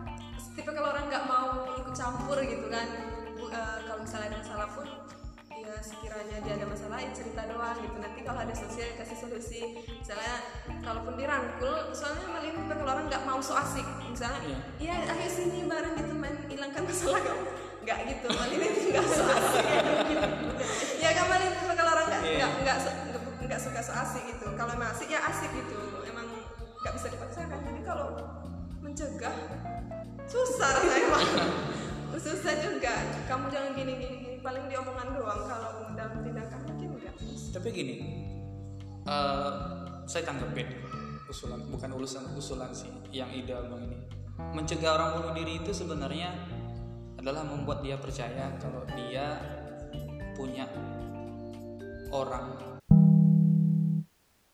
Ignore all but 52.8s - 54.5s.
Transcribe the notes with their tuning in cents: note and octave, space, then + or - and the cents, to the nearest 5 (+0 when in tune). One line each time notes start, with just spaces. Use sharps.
E3 -45 G3 +0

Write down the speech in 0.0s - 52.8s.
tipe kalau orang nggak mau ikut campur gitu kan. Eh, kalau misalnya ada masalah pun ya sekiranya dia ada masalah ya cerita doang gitu. Nanti kalau ada solusi ya kasih solusi. Misalnya kalaupun dirangkul soalnya tipe kalau orang nggak mau so asik. Misalnya Iya. iya ayo sini bareng gitu main hilangkan masalah kamu. Nggak gitu Malini itu nggak so asik. Ya kan Malini tipe kalau orang nggak Iya. nggak nggak suka so asik gitu. Kalau emang asik ya asik gitu. Emang nggak bisa dipaksakan. Jadi kalau mencegah susah rasanya. Susah juga. Kamu jangan gini gini paling diomongan doang kalau dalam tindakan mungkin enggak tapi gini eh, saya tanggepin usulan bukan urusan usulan sih yang ideal bang ini. Mencegah orang bunuh diri itu sebenarnya adalah membuat dia percaya kalau dia punya orang